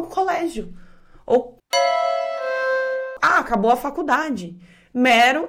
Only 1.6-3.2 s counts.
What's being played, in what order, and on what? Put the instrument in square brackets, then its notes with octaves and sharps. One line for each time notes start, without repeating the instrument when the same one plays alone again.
[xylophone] C#5 F5 B5 [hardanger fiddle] E5
[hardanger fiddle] C5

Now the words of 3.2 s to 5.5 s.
ah, acabou a faculdade. Mero